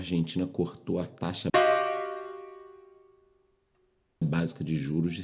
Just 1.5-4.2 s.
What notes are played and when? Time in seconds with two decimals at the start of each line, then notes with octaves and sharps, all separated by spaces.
1.54 F#4 G4 D#5 F5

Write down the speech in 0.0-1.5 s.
Argentina cortou a taxa